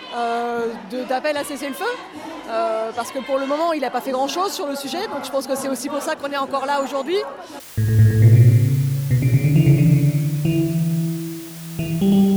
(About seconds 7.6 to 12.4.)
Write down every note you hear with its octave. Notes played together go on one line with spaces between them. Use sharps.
A2
A2
A2
A2
B2
C#3
B2
C#3
C#3
D3
E3
C#3
D3
E3
E3
G3
G3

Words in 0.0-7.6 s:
euh, d'appel à cesser le feu. Euh, parce que pour le moment, il n'a pas fait grand-chose sur le sujet. Donc je pense que c'est aussi pour ça qu'on est encore là aujourd'hui.